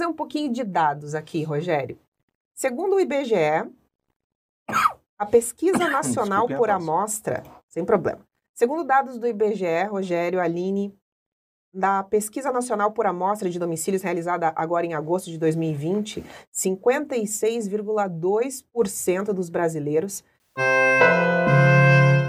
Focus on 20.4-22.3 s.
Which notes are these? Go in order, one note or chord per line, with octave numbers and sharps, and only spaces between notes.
C3 C5
F3 B4 E5
C#3 C5